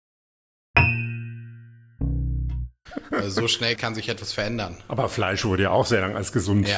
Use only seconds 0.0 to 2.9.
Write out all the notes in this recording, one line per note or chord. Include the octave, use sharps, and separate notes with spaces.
A#2 D#7 E7
B1 D#3 C#4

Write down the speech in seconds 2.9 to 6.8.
also so schnell kann sich etwas verändern. Aber Fleisch wurde ja auch sehr lang als gesund Ja.